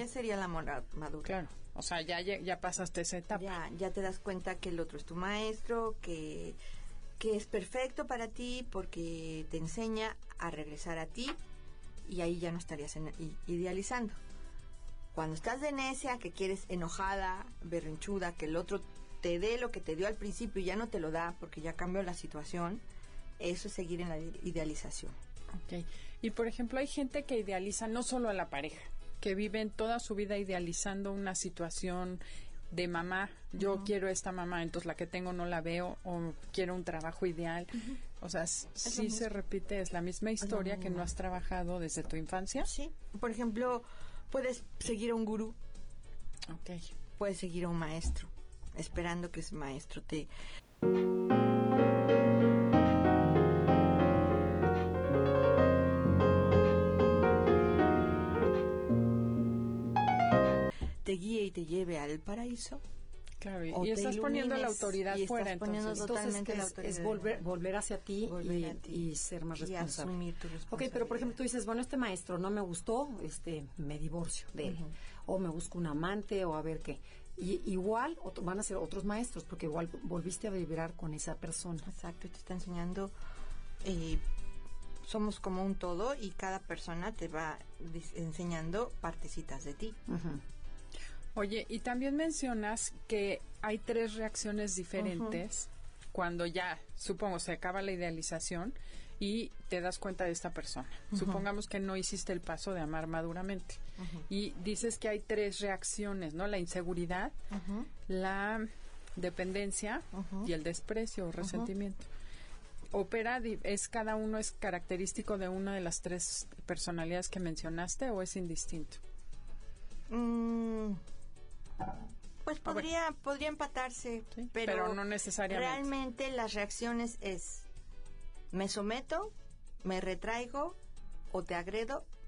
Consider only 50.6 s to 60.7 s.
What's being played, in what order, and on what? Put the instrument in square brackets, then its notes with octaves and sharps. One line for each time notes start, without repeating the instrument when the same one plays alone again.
[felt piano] F#3 [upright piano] A#3
[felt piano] A#2 [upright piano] G#3 C4
[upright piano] C4
[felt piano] A#2 [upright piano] A#3 C#4
[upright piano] A#3 C#4
[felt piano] A#2
[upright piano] A#3 C#4
[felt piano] F1 [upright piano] C4 D#4
[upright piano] D#4 F#4
[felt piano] D#3
[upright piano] F4 G#4
[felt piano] F1 [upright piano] C4 D#4
[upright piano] C#4 F4
[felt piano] F1
[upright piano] F4 G#4
[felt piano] F3 [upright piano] F#4 A#4
[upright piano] C5
C#5
[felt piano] C#3 [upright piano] G#4 C5
[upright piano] C#5
C5
A#4 C#5
[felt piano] F2 [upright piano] C5 D#5
[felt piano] F#1
[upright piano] G#4 C5
[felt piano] F1 [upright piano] G#4 C5
[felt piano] D#2 [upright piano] G#4 C5
[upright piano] F#4 A#4
[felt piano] D#2 [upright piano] F4 G#4
[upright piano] D#4 F#4
[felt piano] D#2
[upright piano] A#4
[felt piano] F#3 [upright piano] G#4 C5
[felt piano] A#2
A#2
A#2
[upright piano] G#5
F#5
F5
[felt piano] C2 [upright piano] C5 D#5